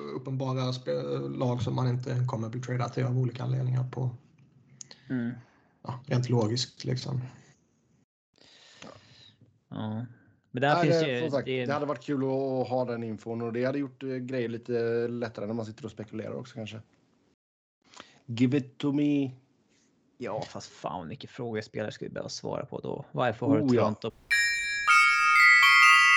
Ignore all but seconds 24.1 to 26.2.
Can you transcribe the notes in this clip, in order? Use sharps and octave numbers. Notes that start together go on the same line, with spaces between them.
G#6 A#6 D7
D#6 F6 C#7 E7
B6 C7
C#6 D7 G7
D#6 E7 F7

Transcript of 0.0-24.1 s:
uppenbara lag som man inte kommer bli tradad till av olika anledningar på. Mm. Ja, rent logiskt liksom. Ja. Men där Nej, finns det, ju, sagt, det... det... hade varit kul att ha den infon och det hade gjort eh, grejer lite lättare när man sitter och spekulerar också kanske. Give it to me. Ja, fast fan vad mycket frågor spelare skulle behöva svara på då. Varför har du oh, Toronto ja.